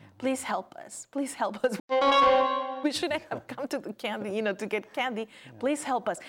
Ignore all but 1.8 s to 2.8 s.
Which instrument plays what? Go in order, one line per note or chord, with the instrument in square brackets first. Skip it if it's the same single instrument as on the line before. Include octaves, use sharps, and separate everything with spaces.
[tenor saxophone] C4
C#4
C#5
C4